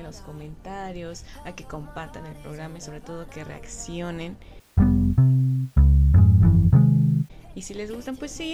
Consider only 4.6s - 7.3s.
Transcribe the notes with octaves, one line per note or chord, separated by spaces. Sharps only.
F1 G3 B3
C3
C#2
F2 G#2
G1 F2 E3
C3 D#3 G3 G#3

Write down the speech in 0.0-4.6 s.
los comentarios, a que compartan el programa y sobre todo que reaccionen.